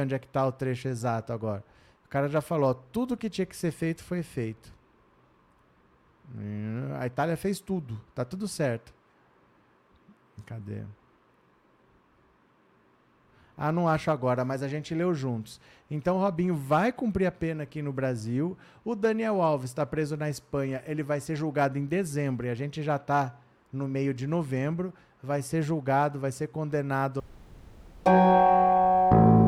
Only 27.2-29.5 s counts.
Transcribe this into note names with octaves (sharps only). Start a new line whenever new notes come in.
F#3 G5 G#5
A1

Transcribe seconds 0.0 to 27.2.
onde é que tá o trecho exato agora. O cara já falou, ó, tudo que tinha que ser feito foi feito. A Itália fez tudo, tá tudo certo. Cadê? Ah, não acho agora, mas a gente leu juntos. Então, o Robinho vai cumprir a pena aqui no Brasil. O Daniel Alves está preso na Espanha. Ele vai ser julgado em dezembro e a gente já está no meio de novembro. Vai ser julgado, vai ser condenado